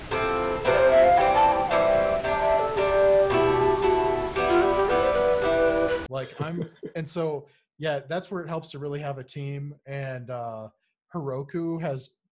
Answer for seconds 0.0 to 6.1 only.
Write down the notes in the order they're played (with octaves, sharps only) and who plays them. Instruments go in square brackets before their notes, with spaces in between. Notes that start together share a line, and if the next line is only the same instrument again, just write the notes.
[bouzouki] C3 F3 C4 E4 [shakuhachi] A4
[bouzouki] C3 F3 C4 E4 [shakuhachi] B4
[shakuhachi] D5
C5
E5
F5
[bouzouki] E3 G3 C4 [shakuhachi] G5
[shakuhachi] A5
G5
[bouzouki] E3 G3 C4 [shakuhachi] E5
[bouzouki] C3 G3 D4 [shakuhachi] E5
[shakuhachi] D5
E5
A4
[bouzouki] C3 G3 D4 [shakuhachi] G4
[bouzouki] B2 A3 E4
B2 A3 E4
G3 B3 E4
[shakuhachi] F4
G4
G4
[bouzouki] G3 B3 E4 [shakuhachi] B4
[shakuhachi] C5
B4
[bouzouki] G3 B3 E4 G4
[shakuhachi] B4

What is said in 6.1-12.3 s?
Like I'm, and so yeah, that's where it helps to really have a team. And uh, Heroku has